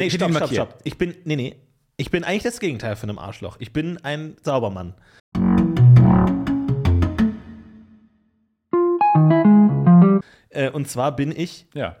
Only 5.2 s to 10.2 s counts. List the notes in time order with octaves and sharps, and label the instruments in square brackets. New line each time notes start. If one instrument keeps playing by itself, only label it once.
[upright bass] F#1
E3
B2
D1
C#4
C#4
C#3
F2
D#4
A3
[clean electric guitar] F4
G#5
D#3
E4
G#3
C#2
F3
G3